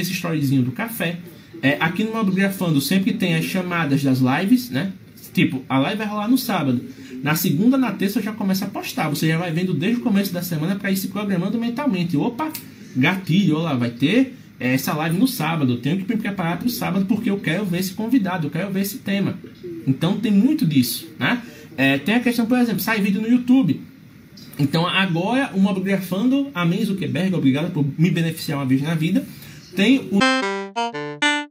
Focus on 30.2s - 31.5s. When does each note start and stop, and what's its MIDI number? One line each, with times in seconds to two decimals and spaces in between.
30.21 30.41 60
30.42 30.66 55
30.76 30.87 58
30.94 31.13 50
31.22 31.40 62